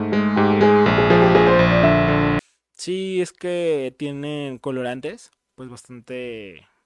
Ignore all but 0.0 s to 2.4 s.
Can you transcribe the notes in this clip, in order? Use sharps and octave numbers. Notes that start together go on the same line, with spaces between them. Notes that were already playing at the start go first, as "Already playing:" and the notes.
Already playing: G#2 A3
G#3 G#4
G#2 G4
A4
G#3 G#4
A#1 G#4
G#4
F3 G#4
G4
A#1 G#4
C5
A#1
D5
D3 E5
D3